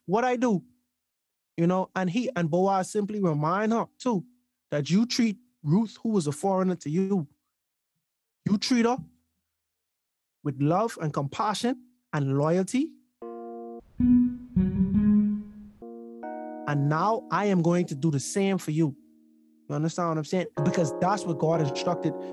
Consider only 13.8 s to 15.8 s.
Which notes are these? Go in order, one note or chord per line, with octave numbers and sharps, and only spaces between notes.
B3
F#3
G3
G#3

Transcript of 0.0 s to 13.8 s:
What I do, you know, and he and Boaz simply remind her too that you treat Ruth, who was a foreigner to you, you treat her with love and compassion and loyalty.